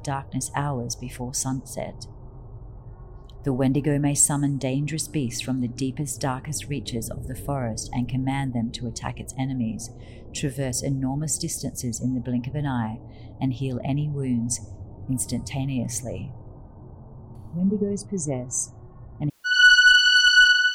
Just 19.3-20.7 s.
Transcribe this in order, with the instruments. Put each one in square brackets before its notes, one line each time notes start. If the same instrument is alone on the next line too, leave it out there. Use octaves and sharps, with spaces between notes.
[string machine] F#6